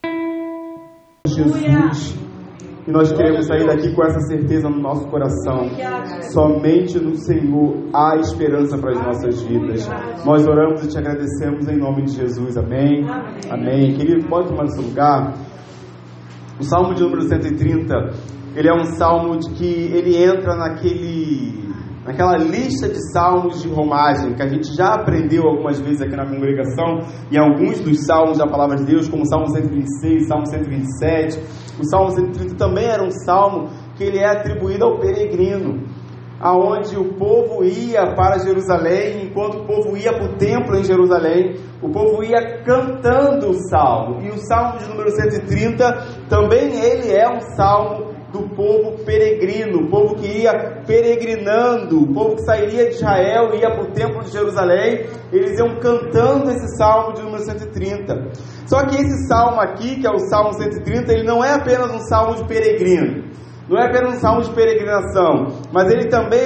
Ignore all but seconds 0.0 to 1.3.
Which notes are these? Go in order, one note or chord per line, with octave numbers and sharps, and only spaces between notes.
E4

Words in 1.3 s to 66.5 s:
Jesus. E nós queremos sair daqui com essa certeza no nosso coração. Somente no Senhor há esperança para as nossas vidas. Nós oramos e te agradecemos em nome de Jesus. Amém. Amém. Querido, pode tomar seu lugar. O Salmo de número 130, ele é um salmo de que ele entra naquele naquela lista de salmos de romagem que a gente já aprendeu algumas vezes aqui na congregação, e alguns dos salmos da palavra de Deus, como Salmo 126, Salmo 127. O Salmo 130 também era um salmo que ele é atribuído ao peregrino, aonde o povo ia para Jerusalém, enquanto o povo ia para o templo em Jerusalém, o povo ia cantando o salmo. E o salmo de número 130 também ele é um salmo do povo peregrino, o povo que ia peregrinando, o povo que sairia de Israel e ia para o templo de Jerusalém, eles iam cantando esse salmo de número 130. Só que esse salmo aqui, que é o salmo 130, ele não é apenas um salmo de peregrino, não é apenas um salmo de peregrinação, mas ele também